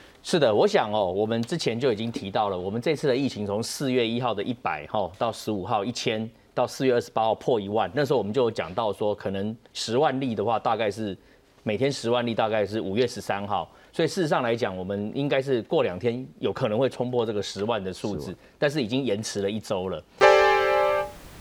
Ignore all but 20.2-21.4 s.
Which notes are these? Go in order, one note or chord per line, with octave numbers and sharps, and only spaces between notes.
G4 A4 C5 D5 G#5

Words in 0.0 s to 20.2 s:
是的，我想哦，我们之前就已经提到了，我们这次的疫情从四月一号的一百哈到十五号一千，到四月二十八号破一万，那时候我们就讲到说，可能十万例的话，大概是每天十万例，大概是五月十三号。所以事实上来讲，我们应该是过两天有可能会冲破这个十万的数字，但是已经延迟了一周了。